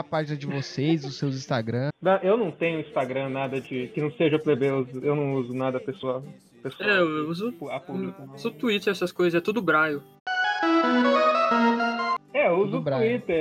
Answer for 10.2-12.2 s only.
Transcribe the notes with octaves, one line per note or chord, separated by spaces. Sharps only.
F#5
G#5
E4
B3
C#5
D#5
E5
A#3
F5
C6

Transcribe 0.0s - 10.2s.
a página de vocês, os seus Instagram. Não, Eu não tenho Instagram, nada de. que não seja plebeus. Eu não uso nada pessoal. pessoal É, eu uso, a público. não. uso Twitter, essas coisas, é tudo braio.